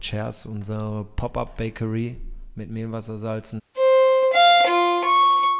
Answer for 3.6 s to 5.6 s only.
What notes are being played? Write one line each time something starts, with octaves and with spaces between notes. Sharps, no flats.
C5
F5
F4
C#6